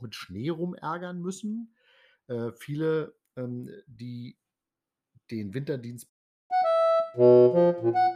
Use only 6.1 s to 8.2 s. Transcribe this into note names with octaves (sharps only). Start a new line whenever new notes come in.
F#5
E5
B2
F3
A#2
F#5